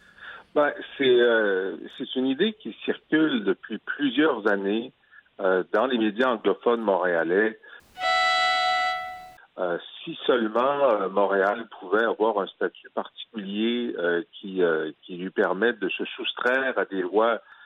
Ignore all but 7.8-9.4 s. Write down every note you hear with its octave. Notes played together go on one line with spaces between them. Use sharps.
E5 F#5